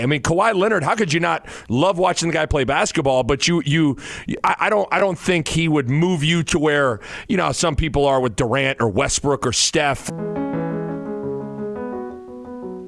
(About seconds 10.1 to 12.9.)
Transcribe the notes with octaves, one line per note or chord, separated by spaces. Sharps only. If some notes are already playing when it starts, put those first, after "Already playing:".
Already playing: E3
G#3
C#4
E3
G#3
C#4
G#3
C#3
G#3
G#3
B3
F#4
F#4
B3
B3
F#3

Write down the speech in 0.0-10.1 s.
I mean, Kawhi Leonard, how could you not love watching the guy play basketball? But you you I, I don't I don't think he would move you to where, you know, some people are with Durant or Westbrook or Steph.